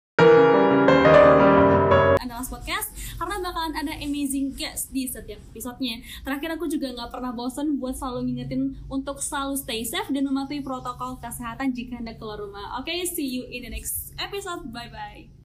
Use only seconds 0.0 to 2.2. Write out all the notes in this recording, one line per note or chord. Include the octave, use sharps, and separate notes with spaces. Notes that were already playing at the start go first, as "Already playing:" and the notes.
E3 A#4
C#3
G3
C#3
D#2 C5
D#2 D#5
D5
C#3
G3
F#1
F#1
F#1 C#5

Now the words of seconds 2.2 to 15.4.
Andalas Podcast karena bakalan ada amazing guest di setiap episodenya. Terakhir aku juga nggak pernah bosan buat selalu ngingetin untuk selalu stay safe dan mematuhi protokol kesehatan jika anda keluar rumah. Oke, see you in the next episode. Bye bye.